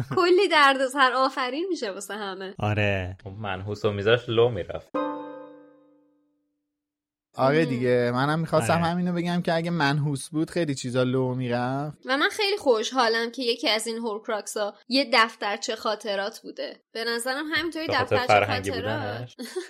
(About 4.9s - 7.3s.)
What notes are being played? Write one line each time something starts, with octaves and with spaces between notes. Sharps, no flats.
D4 B4 C5 C6 D#6